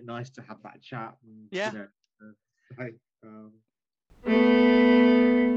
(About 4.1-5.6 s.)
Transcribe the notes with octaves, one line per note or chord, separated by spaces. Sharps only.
A3 B3